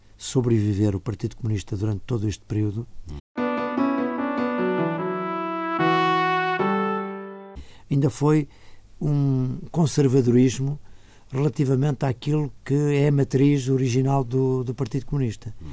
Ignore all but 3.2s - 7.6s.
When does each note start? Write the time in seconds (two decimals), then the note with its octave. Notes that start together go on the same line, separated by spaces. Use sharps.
3.37 B3 D4
3.57 B3
3.77 C#4 E4
3.98 B3
4.18 C#4 D4
4.38 B3
4.58 F#3
4.78 E3
4.98 F#3 E4
5.79 E3 F#4
6.59 G3 A4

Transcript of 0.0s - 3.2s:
sobreviver o Partido Comunista durante todo este período